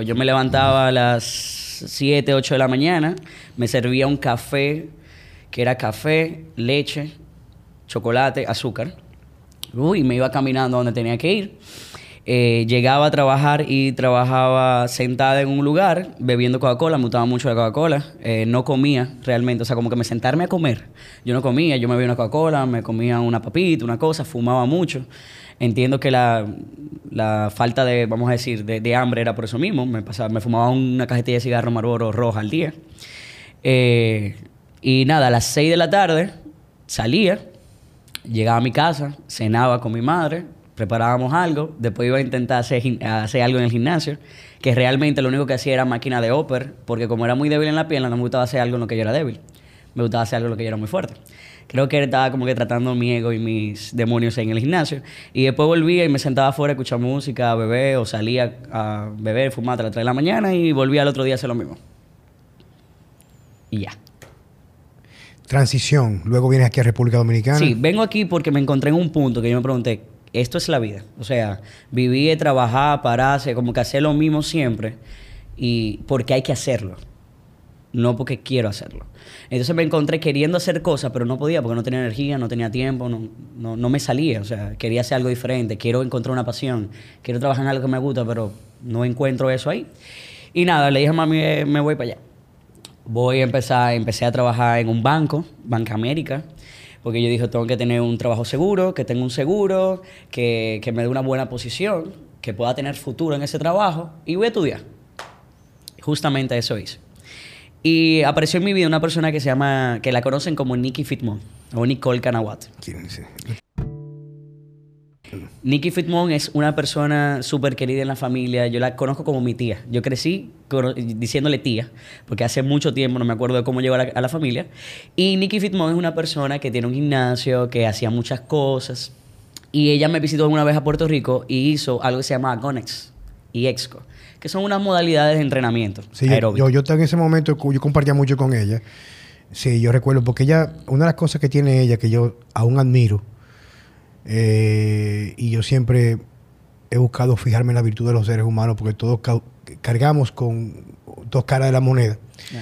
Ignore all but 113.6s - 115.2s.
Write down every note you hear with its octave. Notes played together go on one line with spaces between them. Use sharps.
D3 E4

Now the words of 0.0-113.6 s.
Yo me levantaba a las 7, 8 de la mañana, me servía un café, que era café, leche, chocolate, azúcar. Uy, me iba caminando donde tenía que ir. Eh, llegaba a trabajar y trabajaba sentada en un lugar bebiendo Coca-Cola, me gustaba mucho la Coca-Cola, eh, no comía realmente, o sea, como que me sentarme a comer, yo no comía, yo me bebía una Coca-Cola, me comía una papita, una cosa, fumaba mucho. Entiendo que la, la falta de, vamos a decir, de, de, hambre era por eso mismo, me, pasaba, me fumaba una cajetilla de cigarro Marlboro roja al día. Eh, y nada, a las 6 de la tarde salía, llegaba a mi casa, cenaba con mi madre, preparábamos algo, después iba a intentar hacer, hacer algo en el gimnasio, que realmente lo único que hacía era máquina de upper, porque como era muy débil en la pierna, no me gustaba hacer algo en lo que yo era débil. Me gustaba hacer algo en lo que yo era muy fuerte. Creo que estaba como que tratando mi ego y mis demonios en el gimnasio. Y después volvía y me sentaba afuera a escuchar música, a beber, o salía a beber, fumar a las 3 de la mañana y volvía al otro día a hacer lo mismo. Y ya. Transición. Luego vienes aquí a República Dominicana. Sí, vengo aquí porque me encontré en un punto que yo me pregunté, esto es la vida. O sea, vivir, trabajar, pararse, como que hacer lo mismo siempre. Y porque hay que hacerlo. No porque quiero hacerlo. Entonces me encontré queriendo hacer cosas, pero no podía porque no tenía energía, no tenía tiempo, no, no, no me salía. O sea, quería hacer algo diferente, quiero encontrar una pasión, quiero trabajar en algo que me gusta, pero no encuentro eso ahí. Y nada, le dije a mami, eh, me voy para allá. Voy a empezar, empecé a trabajar en un banco, Banca América, porque yo dije, tengo que tener un trabajo seguro, que tenga un seguro, que, que me dé una buena posición, que pueda tener futuro en ese trabajo, y voy a estudiar. Justamente eso hice. Y apareció en mi vida una persona que se llama, que la conocen como Nikki Fitmon o Nicole Canawat. ¿Quién es?